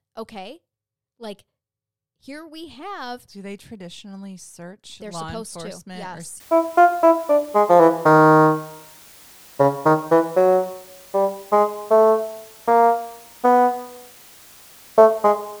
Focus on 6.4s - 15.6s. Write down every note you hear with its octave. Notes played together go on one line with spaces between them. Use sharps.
E4
F4
E4
D4
G#3
F3
E3
D#3
C#3
D#3
E3
F#3
G3
G#3
A3
A#3
B3
A3
G#3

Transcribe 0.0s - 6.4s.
Okay? Like, here we have Do they traditionally search They're law supposed to, enforcement yes.